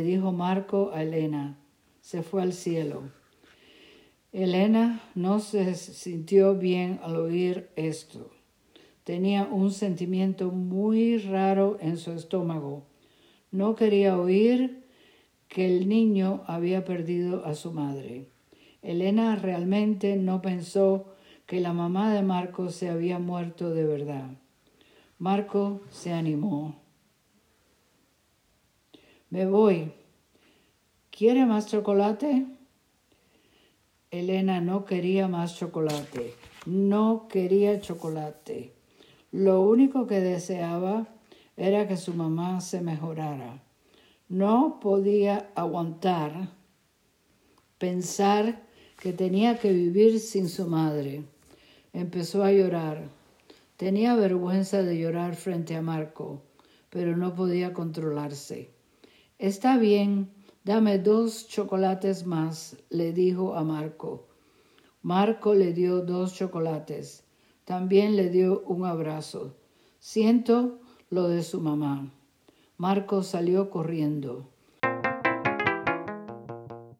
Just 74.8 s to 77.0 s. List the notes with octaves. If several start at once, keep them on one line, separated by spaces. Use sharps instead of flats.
A#2 C4
A#3 C4
A#2 C4 E4
G#3 C#4 F4
G#4
E3 E4 G4
E3 C#4 F4
G#3
A#2
A#2
A#2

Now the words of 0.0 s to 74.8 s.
dijo Marco a Elena. Se fue al cielo. Elena no se sintió bien al oír esto. Tenía un sentimiento muy raro en su estómago. No quería oír que el niño había perdido a su madre. Elena realmente no pensó que la mamá de Marco se había muerto de verdad. Marco se animó. Me voy. ¿Quiere más chocolate? Elena no quería más chocolate. No quería chocolate. Lo único que deseaba era que su mamá se mejorara. No podía aguantar pensar que tenía que vivir sin su madre. Empezó a llorar. Tenía vergüenza de llorar frente a Marco, pero no podía controlarse. Está bien, dame dos chocolates más, le dijo a Marco. Marco le dio dos chocolates. También le dio un abrazo. Siento lo de su mamá. Marco salió corriendo.